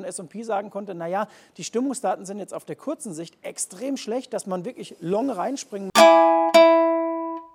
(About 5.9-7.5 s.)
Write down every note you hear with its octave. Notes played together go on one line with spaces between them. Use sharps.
E4 F4 G#5 D6
E4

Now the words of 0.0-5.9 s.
S&P sagen konnte, naja, die Stimmungsdaten sind jetzt auf der kurzen Sicht extrem schlecht, dass man wirklich long reinspringen